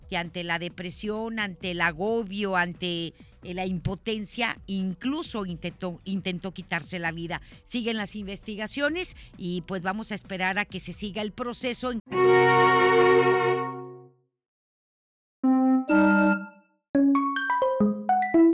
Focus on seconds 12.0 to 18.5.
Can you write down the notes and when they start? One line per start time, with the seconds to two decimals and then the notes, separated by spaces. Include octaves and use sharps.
12.13 C3 F#4 A#4
15.43 C4
15.89 G3 D#4 A5 F6
16.95 C#4
17.15 C#6
17.36 G6
17.50 B5
17.62 C5
17.80 G#3
18.09 F#5
18.22 B6
18.34 E4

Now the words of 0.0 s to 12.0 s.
ante la depresión, ante el agobio, ante eh, la impotencia, incluso intentó, intentó quitarse la vida. Siguen las investigaciones y pues vamos a esperar a que se siga el proceso en